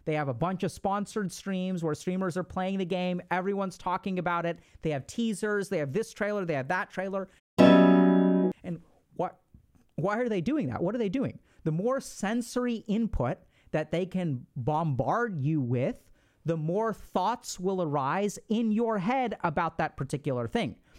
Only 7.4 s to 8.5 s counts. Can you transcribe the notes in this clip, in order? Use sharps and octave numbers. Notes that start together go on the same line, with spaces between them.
F#3 G3 B3 C#4 D#4 E5